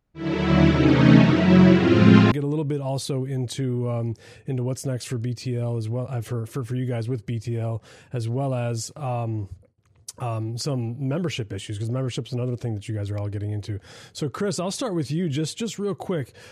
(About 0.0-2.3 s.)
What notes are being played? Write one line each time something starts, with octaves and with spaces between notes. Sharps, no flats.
D#2 D3 F#3 E4
C3 E3 A3 C#4 D#4
F#2 C#3 F#3 E4
A2 F3 G#3 C4 F4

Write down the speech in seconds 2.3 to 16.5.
get a little bit also into um, into what's next for BTL as well uh, for for for you guys with BTL as well as um, um, some membership issues because membership's another thing that you guys are all getting into. So, Chris, I'll start with you just just real quick.